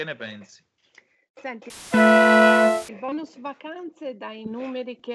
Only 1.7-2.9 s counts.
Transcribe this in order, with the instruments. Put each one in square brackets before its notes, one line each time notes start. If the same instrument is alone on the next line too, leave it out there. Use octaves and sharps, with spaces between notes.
[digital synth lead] A3 [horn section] F4 A4 E5 [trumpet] B4